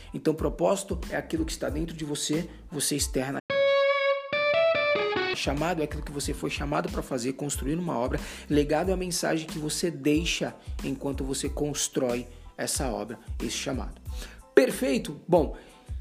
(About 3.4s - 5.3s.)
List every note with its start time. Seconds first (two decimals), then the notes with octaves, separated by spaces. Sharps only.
3.51 C#5
4.33 D5
4.54 E5
4.75 D5
4.96 G#4
5.17 F#4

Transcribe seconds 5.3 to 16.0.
Chamado é aquilo que você foi chamado para fazer, construir uma obra. Legado é a mensagem que você deixa enquanto você constrói essa obra, esse chamado. Perfeito? Bom,